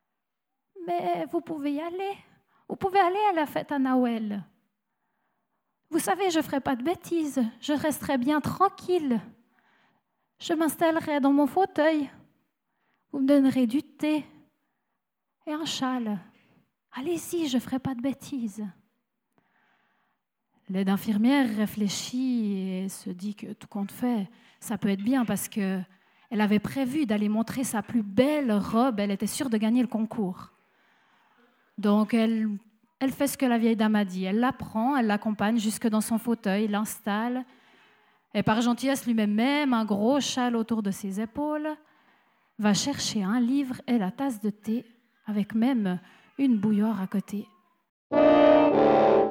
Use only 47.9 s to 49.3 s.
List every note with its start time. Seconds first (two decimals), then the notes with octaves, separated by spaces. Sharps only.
48.12 F2 A#2 A#3 D4 D#4 D#5
48.70 D2 A2 D3 G#3 G4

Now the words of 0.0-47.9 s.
Mais vous pouvez y aller. Vous pouvez aller à la fête à Noël. Vous savez, je ne ferai pas de bêtises. Je resterai bien tranquille. Je m'installerai dans mon fauteuil. Vous me donnerez du thé et un châle. Allez-y, je ne ferai pas de bêtises. L'aide infirmière réfléchit et se dit que tout compte fait, ça peut être bien parce que elle avait prévu d'aller montrer sa plus belle robe. Elle était sûre de gagner le concours. Donc elle, fait ce que la vieille dame a dit. Elle la prend, elle l'accompagne jusque dans son fauteuil, l'installe et par gentillesse lui met même un gros châle autour de ses épaules, va chercher un livre et la tasse de thé, avec même une bouilloire à côté,